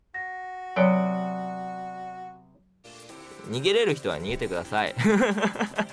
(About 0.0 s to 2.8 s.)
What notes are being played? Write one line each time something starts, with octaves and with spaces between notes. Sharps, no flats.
F#4 A#6
C3 F#3 B3 A#4 C#5 D5 G5 G#5